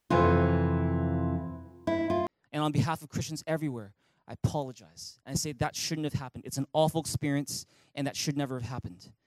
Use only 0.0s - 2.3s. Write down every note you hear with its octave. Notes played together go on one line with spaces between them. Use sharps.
F2 C3 E3 F4
E4
F4